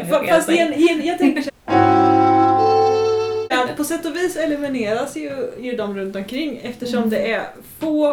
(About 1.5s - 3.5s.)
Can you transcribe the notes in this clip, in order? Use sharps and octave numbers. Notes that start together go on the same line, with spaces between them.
G#2 C4 C#4 E4 F#4
A4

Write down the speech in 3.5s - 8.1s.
här, på sätt och vis elimineras ju, ju de runt omkring eftersom Mm. det är få